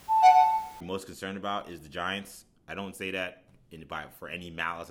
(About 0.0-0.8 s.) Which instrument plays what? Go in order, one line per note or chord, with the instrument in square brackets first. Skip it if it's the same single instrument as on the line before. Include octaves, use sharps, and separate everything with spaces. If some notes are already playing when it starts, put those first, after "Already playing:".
[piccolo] A5
[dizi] F#5